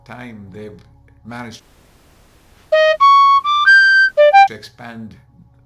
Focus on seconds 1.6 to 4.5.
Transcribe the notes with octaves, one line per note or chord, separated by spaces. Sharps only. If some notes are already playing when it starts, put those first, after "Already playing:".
D#5
C#6
D6
G6
D5
G5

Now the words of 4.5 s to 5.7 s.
to expand